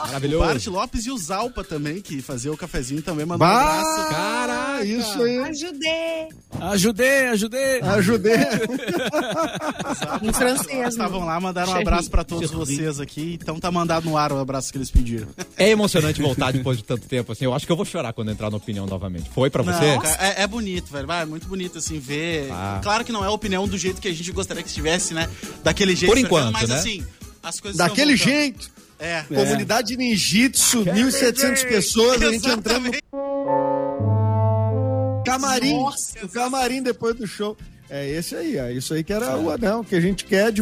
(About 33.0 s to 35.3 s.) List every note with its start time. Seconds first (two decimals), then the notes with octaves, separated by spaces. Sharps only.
33.13 C#4
33.45 C#3 C5 A5
34.00 G#2 A3
34.72 C4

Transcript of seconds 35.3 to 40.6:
camarim. Nossa, no camarim depois do show. É esse aí, é isso aí que era o anel que a gente quer de